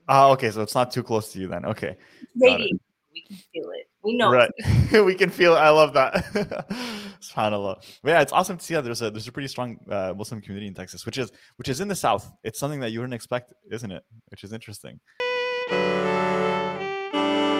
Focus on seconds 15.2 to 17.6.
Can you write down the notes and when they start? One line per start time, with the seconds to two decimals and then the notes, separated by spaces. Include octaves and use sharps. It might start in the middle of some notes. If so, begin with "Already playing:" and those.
Already playing: B4
15.69 G2 D3 F#3 B4
16.06 A4
16.41 A4
16.78 G4
17.14 A2 G3 D4 A4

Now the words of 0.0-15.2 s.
Oh, okay, so it's not too close to you then. Okay, maybe we can feel it. We know. Right, we can feel. It. I love that. Subhanallah. But yeah, it's awesome to see that there's a there's a pretty strong uh, Muslim community in Texas, which is which is in the South. It's something that you wouldn't expect, isn't it? Which is interesting.